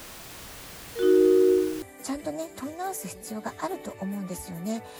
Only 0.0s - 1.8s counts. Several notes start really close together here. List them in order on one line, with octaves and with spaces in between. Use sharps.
A#4 F#4 D#4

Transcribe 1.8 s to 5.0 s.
ちゃんとね、問い直す必要があると思うんですよね。